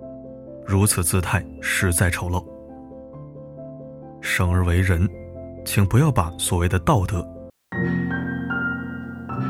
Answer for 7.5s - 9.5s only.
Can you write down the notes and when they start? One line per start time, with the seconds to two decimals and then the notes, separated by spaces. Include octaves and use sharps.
7.72 F2 C3 F3 A#3 A#6
8.11 G6
8.50 F6
9.29 C3 G3 E6